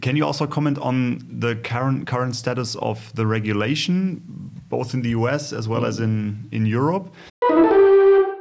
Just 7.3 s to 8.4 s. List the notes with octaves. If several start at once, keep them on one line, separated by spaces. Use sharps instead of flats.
B4
D#4
E4
A4
G4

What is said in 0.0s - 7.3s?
Can you also comment on the current current status of the regulation, both in the US as well as in in Europe?